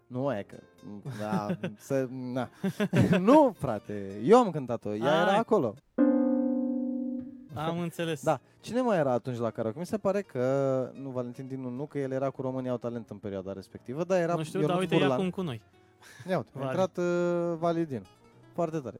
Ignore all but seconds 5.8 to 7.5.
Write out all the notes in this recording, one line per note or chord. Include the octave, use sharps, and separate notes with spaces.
B3 C#4 D4 C5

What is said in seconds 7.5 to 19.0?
Am înțeles. Da, cine mai era atunci la karaoke? Mi se pare că, nu Valentin Dinu, nu, că el era cu România au talent în perioada respectivă, dar era nu știu, Ionuț dar uite, e Burlan. acum cu noi. Ia uite, a Vali. intrat uh, Validin. Foarte tare.